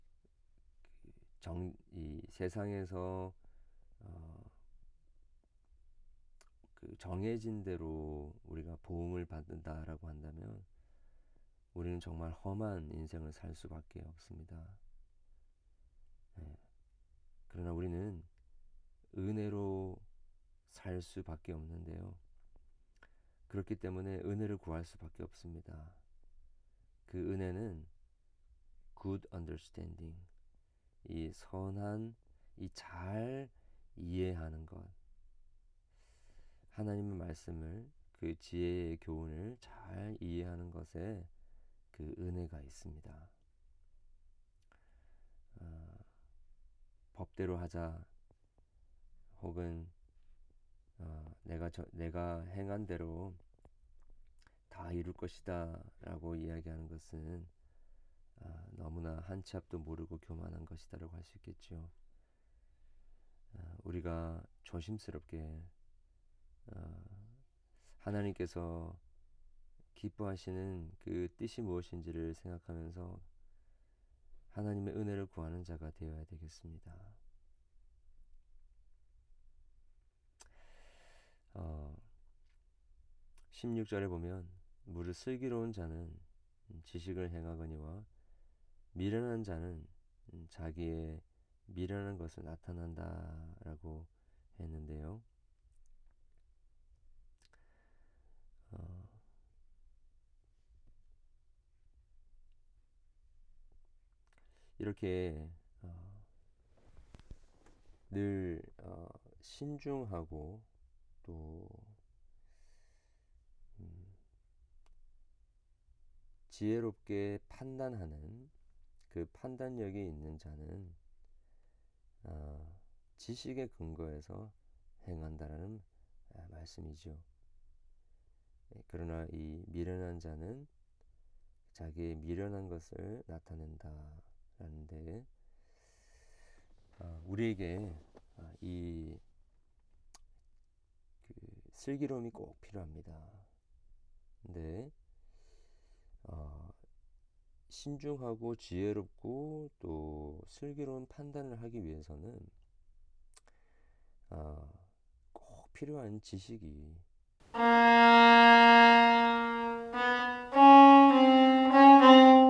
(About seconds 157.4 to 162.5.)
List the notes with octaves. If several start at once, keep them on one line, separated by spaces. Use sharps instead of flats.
A#3
B3
C#4
C4
C#4
C4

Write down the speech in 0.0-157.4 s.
그 정, 이 세상에서 어, 그 정해진 대로 우리가 보응을 받는다라고 한다면 우리는 정말 험한 인생을 살 수밖에 없습니다. 네. 그러나 우리는 은혜로 살 수밖에 없는데요. 그렇기 때문에 은혜를 구할 수밖에 없습니다. 그 은혜는 good understanding, 이 선한, 이 잘 이해하는 것, 하나님의 말씀을 그 지혜의 교훈을 잘 이해하는 것에 그 은혜가 있습니다. 어, 법대로 하자 혹은 어, 내가 저, 내가 행한 대로 다 이룰 것이다라고 이야기하는 것은 어, 너무나 한 치 앞도 모르고 교만한 것이다라고 할 수 있겠죠. 어, 우리가 조심스럽게 어, 하나님께서 기뻐하시는 그 뜻이 무엇인지를 생각하면서 하나님의 은혜를 구하는 자가 되어야 되겠습니다. 어, 16절에 보면 무릇 슬기로운 자는 지식을 행하거니와 미련한 자는 자기의 미련한 것을 나타난다라고 했는데요. 어, 이렇게 어, 늘 어, 신중하고 또 음, 지혜롭게 판단하는 그 판단력이 있는 자는 어, 지식의 근거에서 행한다라는 아, 말씀이죠. 예, 그러나 이 미련한 자는 자기의 미련한 것을 나타낸다라는데 어, 우리에게 어, 이그 슬기로움이 꼭 필요합니다. 근데 어, 신중하고 지혜롭고 또 슬기로운 판단을 하기 위해서는 어, 꼭 필요한 지식이